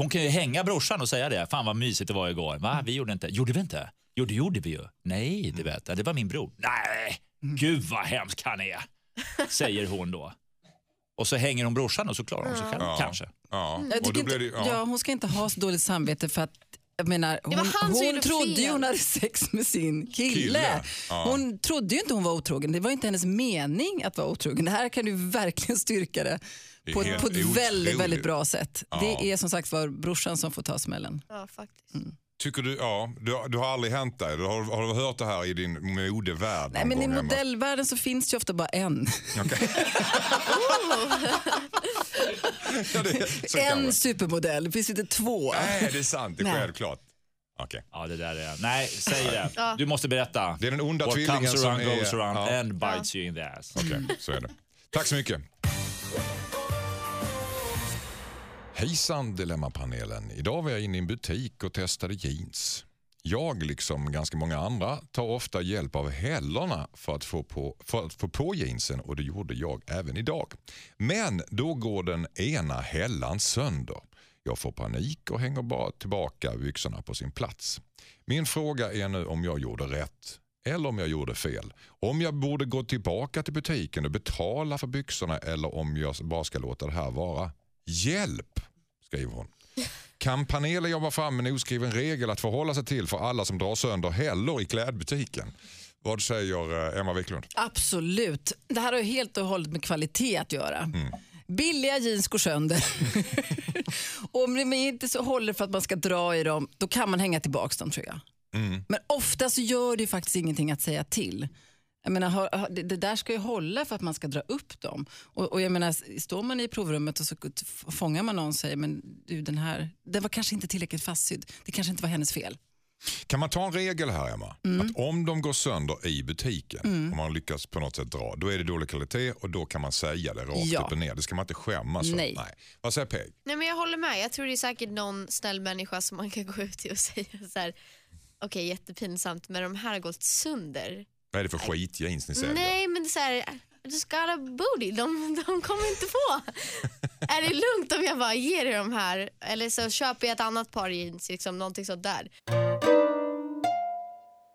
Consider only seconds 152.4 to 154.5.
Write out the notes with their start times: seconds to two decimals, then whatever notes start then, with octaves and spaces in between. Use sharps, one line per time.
152.48 A#2 F3
152.82 D4 D#4 B4
153.64 F5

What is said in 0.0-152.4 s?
Hon kan ju hänga brorsan och säga det. Fan vad mysigt det var igår. Va? Vi gjorde inte. Gjorde vi inte? Jo, det gjorde vi ju. Nej, det vet jag. Det var min bror. Nej, gud vad hemsk han är. Säger hon då. Och så hänger hon brorsan och så klarar hon sig själv. Ja. Kanske. Ja. Jag Och tycker då blir det, inte, ja. ja. hon ska inte ha så dåligt samvete för att jag menar, hon, hon trodde ju hon hade sex med sin kille. Kille, ja. Hon trodde ju inte hon var otrogen. Det var inte hennes mening att vara otrogen. Det här kan du verkligen styrka det på, helt på ett väldigt, väldigt bra sätt. Det är som sagt var brorsan som får ta smällen. Ja, faktiskt. Tycker du, ja, du, du har aldrig hänt dig? Du har, har du hört det här i din modevärld? Nej, men I hemma? modellvärlden så finns det ju ofta bara en. Okej. ja, det, en supermodell, det finns inte två. Nej, det är sant. Det är Nej. självklart. Okej. Ja, det där är... Nej, säg det. Ja. Du måste berätta. Det är den onda What tvillingen comes som around är- goes around ja. and bites you in the ass. Okej, så är det. Tack så mycket. Hejsan Dilemmapanelen. Idag var jag inne i en butik och testade jeans. Jag, liksom ganska många andra, tar ofta hjälp av hällorna för att, få på, för att få på jeansen och det gjorde jag även idag. Men då går den ena hällan sönder. Jag får panik och hänger bara tillbaka byxorna på sin plats. Min fråga är nu om jag gjorde rätt eller om jag gjorde fel. Om jag borde gå tillbaka till butiken och betala för byxorna eller om jag bara ska låta det här vara. Hjälp, skriver hon. Kan panelen jobba fram en oskriven regel att förhålla sig till för alla som drar sönder hällor i klädbutiken? Vad säger eh, Emma Wiklund? Absolut. Det här har helt och hållet med kvalitet att göra. Billiga jeans går sönder. om de inte så håller för att man ska dra i dem, då kan man hänga tillbaka dem tror jag. Men ofta så gör det faktiskt ingenting att säga till. Jag menar, har- har- det, det där ska ju hålla för att man ska dra upp dem. Och, och jag menar, står man i provrummet och så fångar man någon och säger men du den här, den var kanske inte tillräckligt fastsydd. Det kanske inte var hennes fel. Kan man ta en regel här Emma? Att om de går sönder i butiken, om man lyckas på något sätt dra, då är det dålig kvalitet och då kan man säga det rakt Ja. upp och ner. Det ska man inte skämmas för. Nej. Vad säger Peg? Nej men jag håller med, jag tror det är säkert någon snäll människa som man kan gå ut till och säga så här. okej jättepinsamt men de här har gått sönder. Vad är det för skitjeans ni säljer? Nej men det är så här, I just got a booty, de, de kommer inte få. är det lugnt om jag bara ger er de här? Eller så köper jag ett annat par jeans, liksom, någonting sånt där.